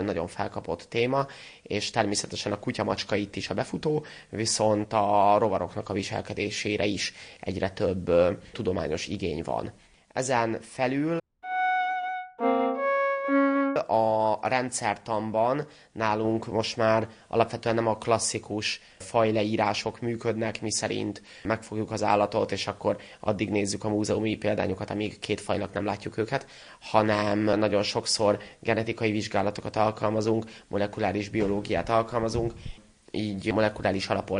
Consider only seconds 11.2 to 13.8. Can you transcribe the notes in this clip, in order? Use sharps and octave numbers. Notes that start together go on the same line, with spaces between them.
F#5
A#3 C4
C#5
C#4